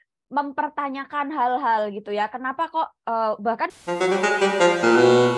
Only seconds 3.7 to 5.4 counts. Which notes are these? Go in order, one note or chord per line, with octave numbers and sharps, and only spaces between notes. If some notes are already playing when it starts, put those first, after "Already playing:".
F3
F#3
G3
G#3
G3
F3
A#2
B2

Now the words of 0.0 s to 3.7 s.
mempertanyakan hal-hal gitu ya. Kenapa kok uh, bahkan